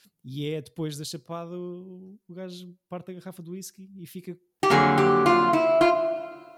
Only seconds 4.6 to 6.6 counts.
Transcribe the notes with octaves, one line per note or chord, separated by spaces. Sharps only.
G4
F2 D3 F#3 A#3 G#4
G4
F4
E4
F4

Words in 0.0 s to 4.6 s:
E é depois da chapada, o, o gajo parte a garrafa do whisky e fica